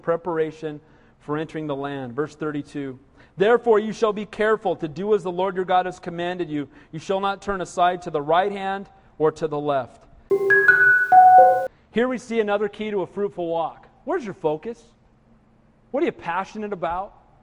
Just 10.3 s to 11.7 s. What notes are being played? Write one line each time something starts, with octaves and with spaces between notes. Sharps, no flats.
G4
G#6
F#6
F#5
C5